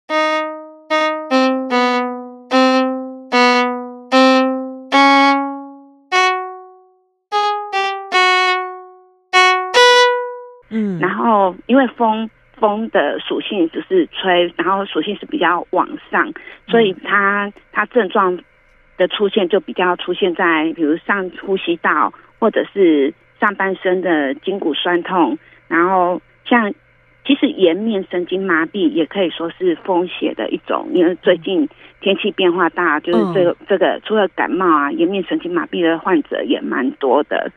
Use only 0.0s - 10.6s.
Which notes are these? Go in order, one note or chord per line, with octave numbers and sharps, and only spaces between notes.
D#4
D#4
C4
B3
C4
B3
C4
C#4
F#4
G#4
G4
F#4
F#4
B4